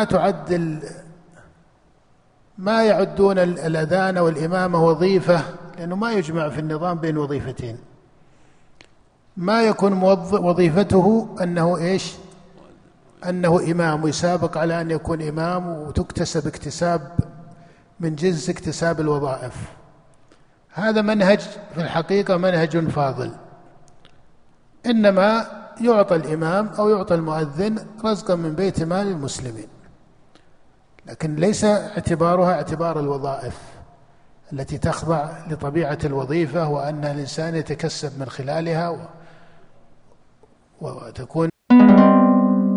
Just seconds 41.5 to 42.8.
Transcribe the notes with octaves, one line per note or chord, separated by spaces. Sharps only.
B3
G#3
G3
C4